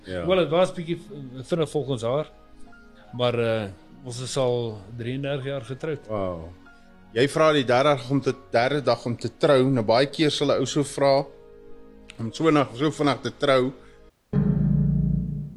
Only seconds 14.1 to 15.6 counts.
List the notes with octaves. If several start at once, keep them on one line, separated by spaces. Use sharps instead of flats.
A#1 D3 G3 G#3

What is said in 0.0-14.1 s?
Ja. Wel, dit was bietjie vinnig volgens haar. Maar uh Ons is al 33 jaar getroud. Wow. Jy vra die derde dag om te derde dag om te trou. Nou baie keer sal 'n ou so vra om so vinnig so vinnig te trou